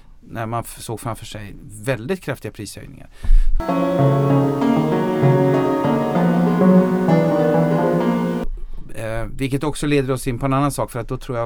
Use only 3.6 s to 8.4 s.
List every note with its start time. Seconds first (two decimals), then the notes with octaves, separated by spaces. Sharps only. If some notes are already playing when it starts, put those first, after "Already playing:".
Already playing: F#3 E4
3.68 F3 C#4
3.99 C#3 A3
4.30 C#3 D#4
4.61 A#3
4.76 D#3
4.92 F#3
5.22 C#3 F#3
5.53 C#3 D#4
5.84 D3 A#3
6.15 F3 B3
6.46 G#3
6.61 F#3
6.77 B2
7.08 E3 D4
7.32 D#3
7.39 B3
7.54 E3
7.70 G#3
7.78 F3
8.00 A#3